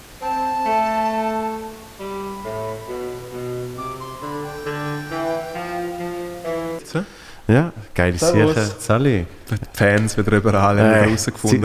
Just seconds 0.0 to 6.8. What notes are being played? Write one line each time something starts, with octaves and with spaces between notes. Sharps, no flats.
C4 A5
A3
G3 B5
A2
B2
B2
C3 D6
C6
D3 B5
G5
D3
E3
F3
F3
E3 E5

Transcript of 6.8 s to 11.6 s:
Schweiz, ja? Geile Servus. Sache. Sally. Die Fans wieder überall haben Äh, wieder sie, herausgefunden.